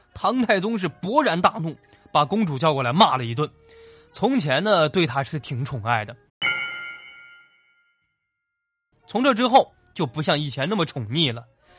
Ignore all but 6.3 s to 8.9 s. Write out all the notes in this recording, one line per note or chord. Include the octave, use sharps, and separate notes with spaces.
F6 C7 C#7 F#7